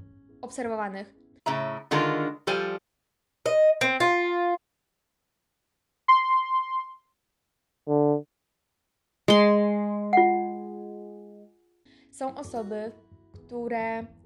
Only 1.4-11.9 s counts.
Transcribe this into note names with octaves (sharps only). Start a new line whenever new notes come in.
A2 C#3 E5 A#5
D3 D#3 G#3 F4 A4 A#4
F3 G3 A4 C5 G#5
D#5
C4
F4
C6
D3
G#3 C6
F4 F#5